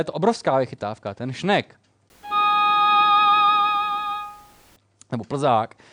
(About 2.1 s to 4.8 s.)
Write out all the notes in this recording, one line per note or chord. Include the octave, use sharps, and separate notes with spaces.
G#5 D#6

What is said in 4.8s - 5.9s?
nebo plzák,